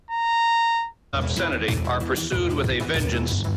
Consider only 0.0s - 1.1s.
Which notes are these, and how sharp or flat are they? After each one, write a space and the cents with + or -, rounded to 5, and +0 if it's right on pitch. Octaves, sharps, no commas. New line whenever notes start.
A#5 -10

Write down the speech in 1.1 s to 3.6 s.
obscenity are pursued with a vengeance